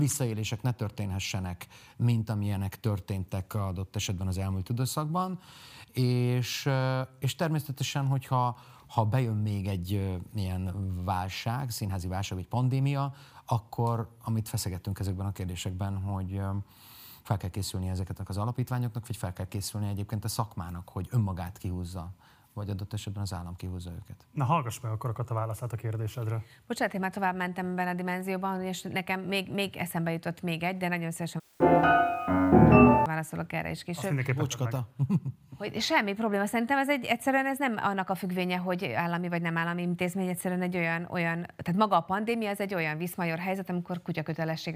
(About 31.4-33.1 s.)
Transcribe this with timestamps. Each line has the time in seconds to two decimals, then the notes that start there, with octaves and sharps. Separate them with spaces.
31.60 D3 E3 C4 D4 F4
31.83 F5 F#5 D#6 F6 F#6
32.28 F#2
32.52 D#2 A#2 E3 F3 F#5
32.70 C#2 B2 D6 E7
32.86 D5 A5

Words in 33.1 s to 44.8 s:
válaszolok erre is később. Bocskata. Hogy semmi probléma. Szerintem ez egy, egyszerűen ez nem annak a függvénye, hogy állami vagy nem állami intézmény, egyszerűen egy olyan, olyan tehát maga a pandémia az egy olyan viszmajor helyzet, amikor kutya kötelesség